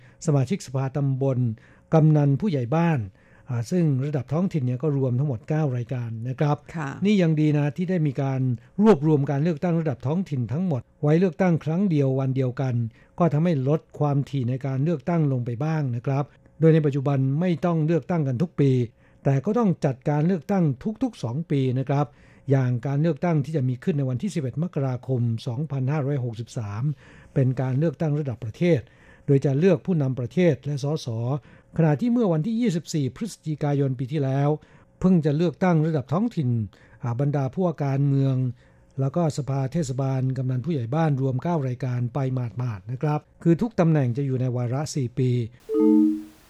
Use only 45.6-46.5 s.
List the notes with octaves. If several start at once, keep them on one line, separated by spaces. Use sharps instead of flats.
A4
D#4
A3
D#4